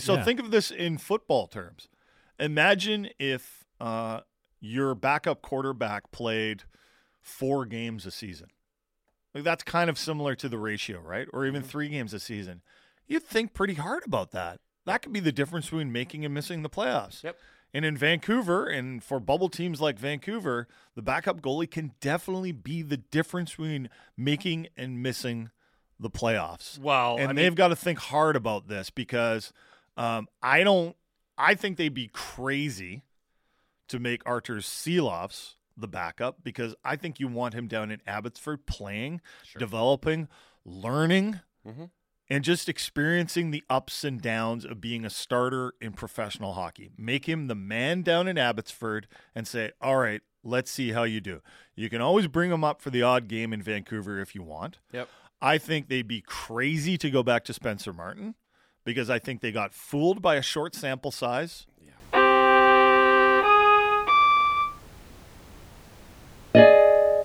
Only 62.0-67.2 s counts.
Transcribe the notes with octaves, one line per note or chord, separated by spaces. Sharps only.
C4 G4
G#4 D#6
D6
G#4 D5 D#5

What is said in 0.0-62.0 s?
So Yeah. think of this in football terms. Imagine if uh, your backup quarterback played four games a season. Like that's kind of similar to the ratio, right? Or even three games a season. You'd think pretty hard about that. That could be the difference between making and missing the playoffs. Yep. And in Vancouver, and for bubble teams like Vancouver, the backup goalie can definitely be the difference between making and missing the playoffs. Well, and I mean- they've got to think hard about this because um, I don't. I think they'd be crazy to make Artur Silovs the backup because I think you want him down in Abbotsford playing, developing, learning, and just experiencing the ups and downs of being a starter in professional hockey. Make him the man down in Abbotsford and say, all right, let's see how you do. You can always bring him up for the odd game in Vancouver if you want. Yep. I think they'd be crazy to go back to Spencer Martin because I think they got fooled by a short sample size